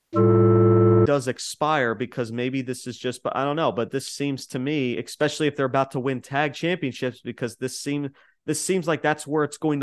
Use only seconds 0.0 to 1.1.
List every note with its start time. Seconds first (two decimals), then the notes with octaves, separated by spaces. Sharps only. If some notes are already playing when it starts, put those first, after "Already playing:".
0.15 A2 G3 F4 A4